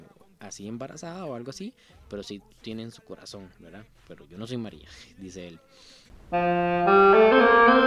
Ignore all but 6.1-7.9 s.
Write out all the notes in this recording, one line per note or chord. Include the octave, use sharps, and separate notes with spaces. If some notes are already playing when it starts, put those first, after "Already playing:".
F3
G3
A3
C4
A#3
C4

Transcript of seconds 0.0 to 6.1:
así embarazada o algo así, pero sí tiene en su corazón, ¿verdad? Pero yo no soy María, dice él.